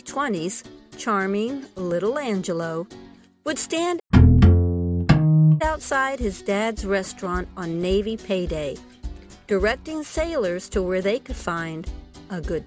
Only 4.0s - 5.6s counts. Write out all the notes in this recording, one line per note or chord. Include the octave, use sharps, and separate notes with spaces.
E1 F2
F2
D#3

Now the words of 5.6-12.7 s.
outside his dad's restaurant on Navy payday, directing sailors to where they could find a good